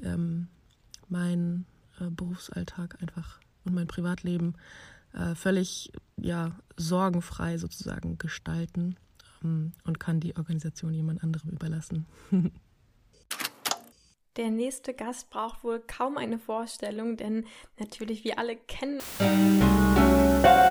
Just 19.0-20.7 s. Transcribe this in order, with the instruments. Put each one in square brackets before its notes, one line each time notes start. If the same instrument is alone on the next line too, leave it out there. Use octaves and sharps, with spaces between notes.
[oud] G3 D#4 F#4
[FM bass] C2 [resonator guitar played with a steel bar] G#3 A3
[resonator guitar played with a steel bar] A3 F#4 [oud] C#4
[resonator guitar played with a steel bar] F#4 C5 F5 [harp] F#5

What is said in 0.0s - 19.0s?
ähm, meinen äh, Berufsalltag einfach und mein Privatleben äh, völlig ja sorgenfrei sozusagen gestalten ähm, und kann die Organisation jemand anderem überlassen. Der nächste Gast braucht wohl kaum eine Vorstellung, denn natürlich wir alle kennen